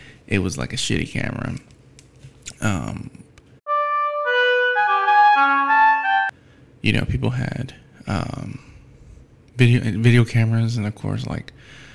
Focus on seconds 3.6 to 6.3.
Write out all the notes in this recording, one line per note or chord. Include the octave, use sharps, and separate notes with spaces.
D5
B4
G#5
G4
G#5
C#4
A5
G5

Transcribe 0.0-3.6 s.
it was like a shitty camera. Um,